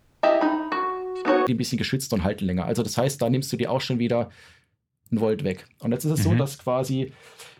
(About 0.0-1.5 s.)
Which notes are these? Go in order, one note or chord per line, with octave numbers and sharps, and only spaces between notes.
E4 G4 G#4 D#5 E5
D#4 B5
F#4
B3 D#4 F#4 C#5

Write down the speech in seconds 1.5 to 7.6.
die ein bisschen geschützt und halten länger. Also das heißt, da nimmst du die auch schon wieder ein Volt weg. Und jetzt ist es mhm. so, dass quasi